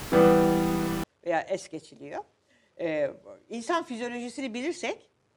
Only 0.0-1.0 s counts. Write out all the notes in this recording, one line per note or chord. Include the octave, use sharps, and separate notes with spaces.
E3 G3 B3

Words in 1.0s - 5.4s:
veya es geçiliyor. Ee, insan fizyolojisini bilirsek